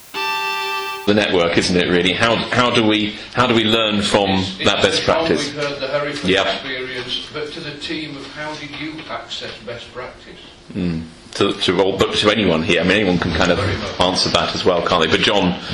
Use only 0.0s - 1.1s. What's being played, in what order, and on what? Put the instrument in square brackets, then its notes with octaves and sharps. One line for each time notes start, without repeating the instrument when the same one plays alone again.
[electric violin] G4 A5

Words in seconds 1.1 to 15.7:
the network, isn't it? Really, how how do we how do we learn from that best practice? We've heard the Hereford Yep. experience, but to the team of how did you access best practice? Mm. To, to all, but to anyone here, I mean, anyone can kind of answer that as well, can't they? But John,